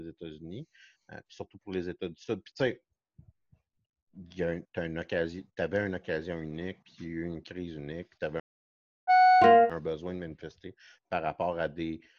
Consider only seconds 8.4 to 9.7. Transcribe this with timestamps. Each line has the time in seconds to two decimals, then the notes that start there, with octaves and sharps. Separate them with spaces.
9.08 F#5
9.42 A#3 F4